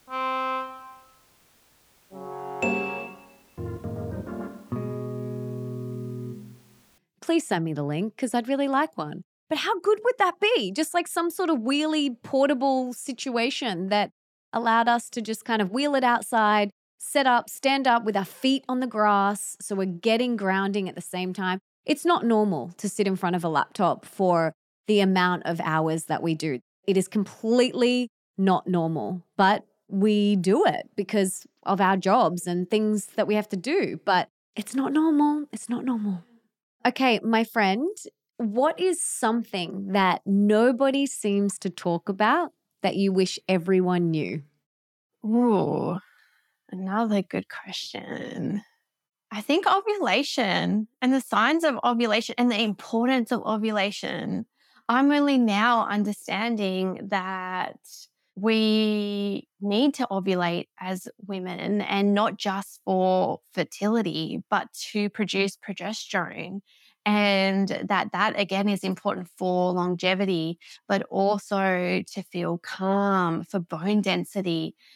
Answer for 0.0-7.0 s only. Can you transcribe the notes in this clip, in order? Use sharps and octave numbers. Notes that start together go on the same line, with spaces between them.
C4
C#3 F#3
G3 A#3 C#4 E7
F2 A2 D#3 F4
F#2 A2 D#3 G#3 A#3
E2 A2 F3 G3 D#4
G3 A3 A#3 C#4 F4
B2 G#3